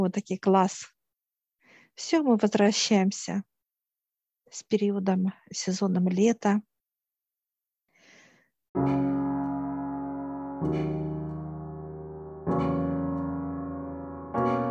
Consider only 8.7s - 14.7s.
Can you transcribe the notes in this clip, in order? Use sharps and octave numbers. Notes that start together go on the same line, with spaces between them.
C#2 C#3 F#3
D#2 D#3 F#3
E2 C#3 F#3 A#3 C#4
B2 A#3 C#4